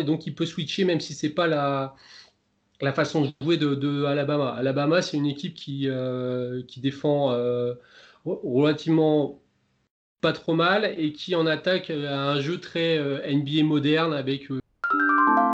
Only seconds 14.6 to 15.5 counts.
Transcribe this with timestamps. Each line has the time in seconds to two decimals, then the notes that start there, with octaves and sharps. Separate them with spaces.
14.84 F6
14.90 D4 G4 E6
15.00 G6
15.09 D6
15.18 C6
15.27 A3 C4 E4 A4 A5
15.37 F5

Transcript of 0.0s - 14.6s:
Et donc, il peut switcher, même si ce n'est pas la, la façon de jouer de, de Alabama. Alabama, c'est une équipe qui, euh, qui défend euh, relativement pas trop mal et qui en attaque a un jeu très euh, NBA moderne avec